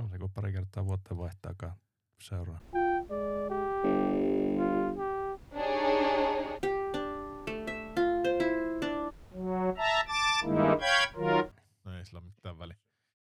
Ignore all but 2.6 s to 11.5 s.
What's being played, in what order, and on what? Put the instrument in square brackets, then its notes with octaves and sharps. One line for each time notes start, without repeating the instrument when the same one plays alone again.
[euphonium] F4 [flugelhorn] G5
[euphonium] G#3 [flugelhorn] D5
[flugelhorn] G4
[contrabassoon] G1 [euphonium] G3
[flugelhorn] F4
G4
[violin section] D4 D#4 G4 G#4 C#5
[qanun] G4
D4
A3
E5
F4
C5
E4
D4
[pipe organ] F#3
E5 A5 A#5
A5 D6 A6
G2 D#3 G#3 A#3 D#4 E4
C#5 F5 G5 B5 G6 G#6
D#3 F#3 F4 A#4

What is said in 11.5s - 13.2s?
Niin. No ei sillä ole mitään väliä.